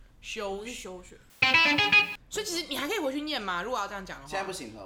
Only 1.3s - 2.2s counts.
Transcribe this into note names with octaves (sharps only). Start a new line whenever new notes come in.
C4
E4
D4
G#4
G#4